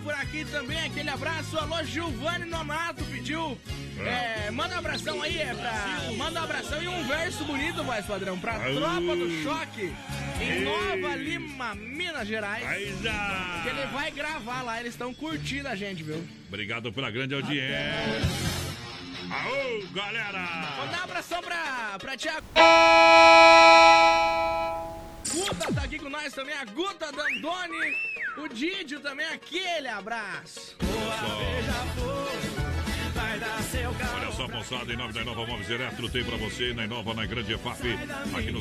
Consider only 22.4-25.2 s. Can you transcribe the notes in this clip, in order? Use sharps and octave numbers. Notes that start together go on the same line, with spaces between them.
E4 G#5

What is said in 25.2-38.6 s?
Guta, tá aqui com nós também, a Guta Dandoni, o Didio também, aquele abraço. Vai dar seu Olha só, moçada, em nome da Inova Móveis Eletro, tem pra você na Inova, na Grande EFAP, aqui no